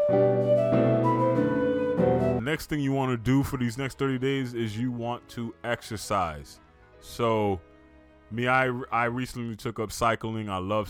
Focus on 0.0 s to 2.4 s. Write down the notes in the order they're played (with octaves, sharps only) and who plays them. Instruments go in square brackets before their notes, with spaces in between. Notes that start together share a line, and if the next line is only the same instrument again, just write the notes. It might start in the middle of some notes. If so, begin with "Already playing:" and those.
Already playing: [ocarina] D5
[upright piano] B2 G3 D4 G4
[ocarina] D5
E5
[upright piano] C2 B2 A3 C4
[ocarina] B5
C5
[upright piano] F#2 D3 A3 [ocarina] B4
[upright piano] E2 B2 G3 C4 F#4 [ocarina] C5
[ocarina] E5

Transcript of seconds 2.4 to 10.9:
next thing you want to do for these next 30 days is you want to exercise. So, me I I recently took up cycling. I love